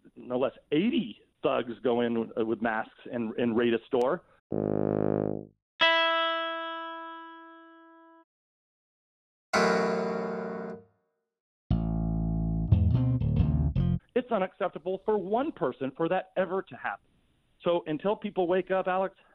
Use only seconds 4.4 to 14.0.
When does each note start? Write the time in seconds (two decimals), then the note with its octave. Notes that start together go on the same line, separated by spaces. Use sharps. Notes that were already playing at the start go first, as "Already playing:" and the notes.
4.51 G#1
5.81 E4 E5
9.53 A1 F#2 B2 C#4 F4 E5
11.70 A1
12.72 E2 G#2
12.93 D2 B2 B3 C4
13.20 D1
13.39 A1 D2 C3
13.75 F1 C3 F3